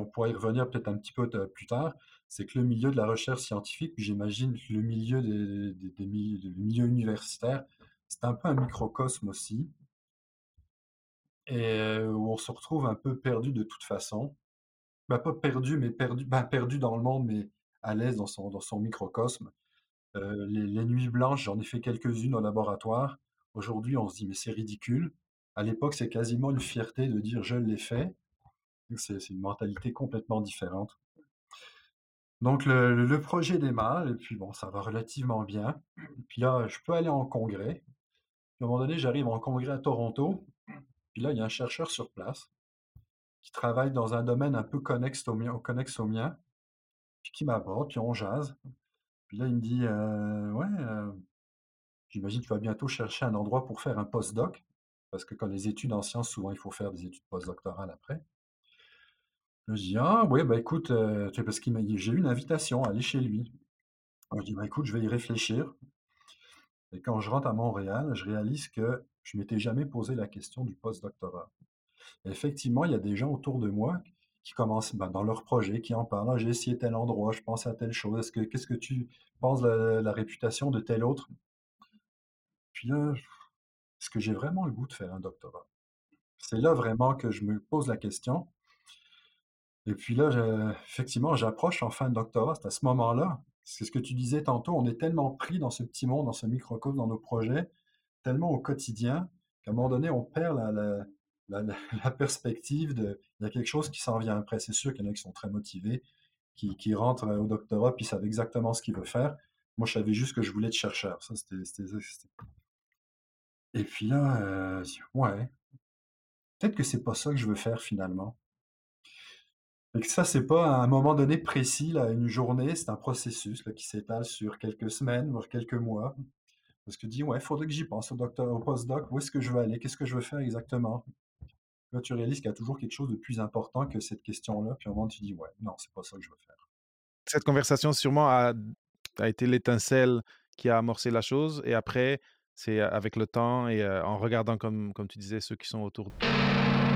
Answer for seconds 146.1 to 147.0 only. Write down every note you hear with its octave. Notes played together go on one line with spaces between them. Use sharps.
C#3 G3 A3 A#3 G#4